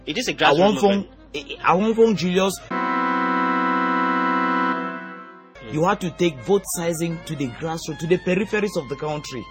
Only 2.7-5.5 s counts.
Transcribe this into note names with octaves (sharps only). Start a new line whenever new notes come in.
F#3 B3 C4 E4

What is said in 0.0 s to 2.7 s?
It is a grassroots level. I want from Julius,